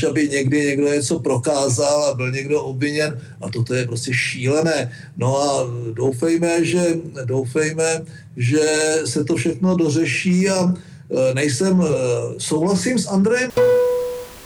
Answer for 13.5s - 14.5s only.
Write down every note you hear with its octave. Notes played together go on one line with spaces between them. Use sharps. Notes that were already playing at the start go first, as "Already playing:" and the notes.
B4